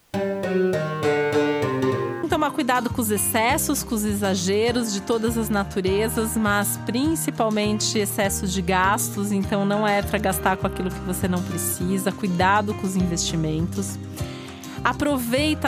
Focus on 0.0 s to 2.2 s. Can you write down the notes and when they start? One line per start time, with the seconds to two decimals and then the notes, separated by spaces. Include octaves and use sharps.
0.14 G3
0.43 F#3
0.73 D#3
1.03 D3
1.32 D3
1.62 C3
1.82 C3
1.92 A#2